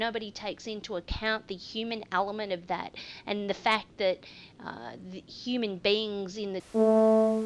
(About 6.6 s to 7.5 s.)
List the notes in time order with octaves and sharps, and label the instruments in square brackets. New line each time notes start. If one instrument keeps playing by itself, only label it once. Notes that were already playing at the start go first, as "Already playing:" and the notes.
[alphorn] A3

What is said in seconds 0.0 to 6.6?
nobody takes into account the human element of that and the fact that uh, human beings in the